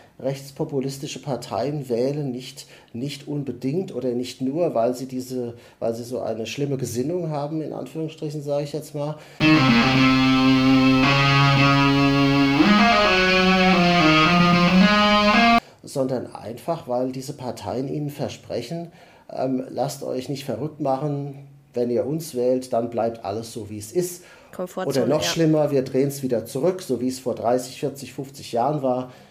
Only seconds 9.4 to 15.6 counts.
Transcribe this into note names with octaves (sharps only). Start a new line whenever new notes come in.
D#3
C3
A#2
C3
C3
C#3
C#3
G#3
A#3
G#3
F#3
F3
D#3
F3
F3
F3
F#3
G#3
A#3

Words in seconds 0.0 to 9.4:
rechtspopulistische Parteien wählen, nicht, nicht unbedingt oder nicht nur, weil sie diese, weil sie so eine schlimme Gesinnung haben, in Anführungsstrichen sage ich jetzt mal,